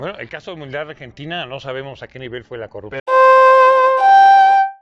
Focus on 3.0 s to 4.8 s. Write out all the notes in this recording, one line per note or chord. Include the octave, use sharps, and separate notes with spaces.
C5
G5